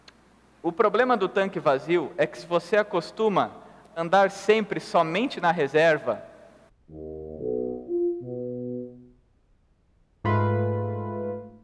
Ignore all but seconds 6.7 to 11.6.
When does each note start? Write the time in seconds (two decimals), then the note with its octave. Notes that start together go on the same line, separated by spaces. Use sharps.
6.90 D#2
7.39 B1
7.87 F4
8.21 B2
10.24 G#2 A3 F4 B4